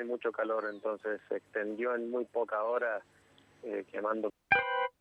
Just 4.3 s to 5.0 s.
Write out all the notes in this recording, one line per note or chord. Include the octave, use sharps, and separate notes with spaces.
B4 C5 G5 B5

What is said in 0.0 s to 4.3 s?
y mucho calor, entonces se extendió en muy poca hora eh, quemando